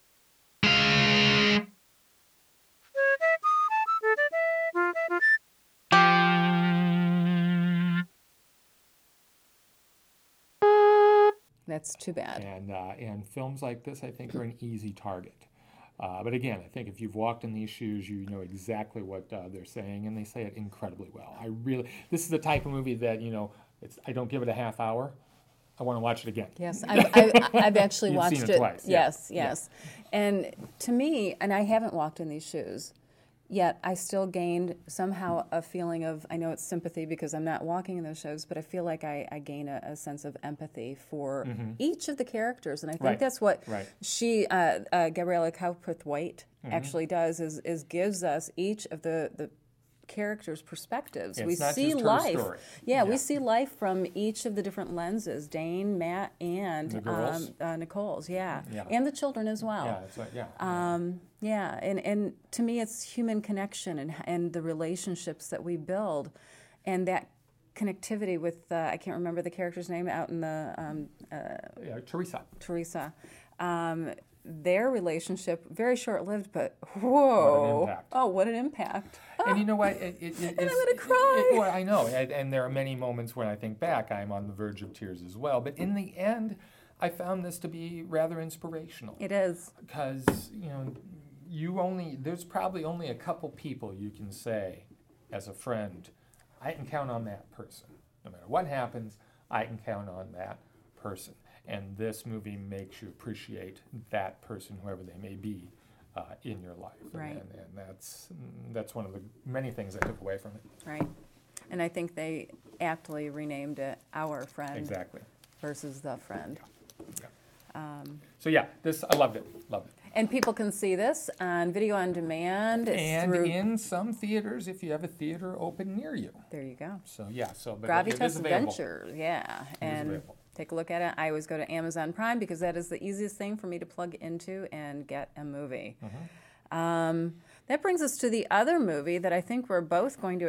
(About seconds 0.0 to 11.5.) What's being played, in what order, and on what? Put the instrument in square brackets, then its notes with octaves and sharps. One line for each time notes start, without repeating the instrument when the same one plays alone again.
[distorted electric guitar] G#3 F5
[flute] C#5
E5
D#6
A5
E6
A4
D5
E5
F4
E5
F4
A6
[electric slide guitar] F3 [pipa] G4
[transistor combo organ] G#4